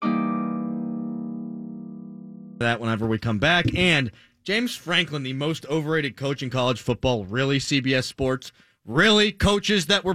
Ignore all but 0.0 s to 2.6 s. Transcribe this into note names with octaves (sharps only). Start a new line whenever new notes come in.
E3 G3 A#3 D#4 D6